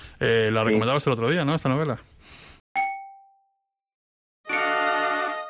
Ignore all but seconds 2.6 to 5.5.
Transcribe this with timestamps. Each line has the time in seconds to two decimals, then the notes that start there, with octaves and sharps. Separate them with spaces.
2.76 G5 C#7
4.49 D4 F#4 A4 D#5 F5 C#7 D7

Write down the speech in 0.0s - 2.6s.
Eh, la recomendabas el otro día, ¿no? Esta novela.